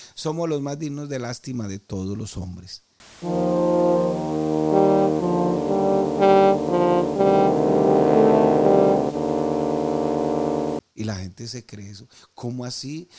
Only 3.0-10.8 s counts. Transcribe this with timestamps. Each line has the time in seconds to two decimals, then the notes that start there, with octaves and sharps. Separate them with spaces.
3.24 D#2 D#3 F3
4.71 G3
5.19 D#2 D3 F3
5.68 G3
6.18 G3
6.67 F3
7.15 D2 C3 D#3 G3
7.65 G3
8.13 A3
8.62 G3
9.11 D#2 D3